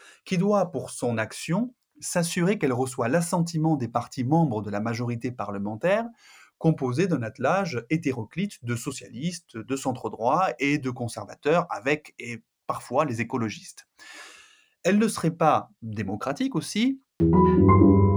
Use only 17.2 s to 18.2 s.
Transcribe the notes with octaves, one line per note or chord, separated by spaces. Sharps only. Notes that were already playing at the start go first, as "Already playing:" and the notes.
Already playing: E2
F#3 B5
G2
C6
G2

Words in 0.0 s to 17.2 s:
qui doit pour son action s'assurer qu'elle reçoit l'assentiment des partis membres de la majorité parlementaire, composée d'un attelage hétéroclite de socialistes, de centre-droit et de conservateurs, avec et parfois les écologistes. Elle ne serait pas démocratique aussi